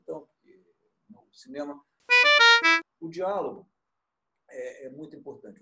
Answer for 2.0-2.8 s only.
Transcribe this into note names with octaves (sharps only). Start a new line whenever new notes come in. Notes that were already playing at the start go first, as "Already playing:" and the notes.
B4
D5
A#4
E4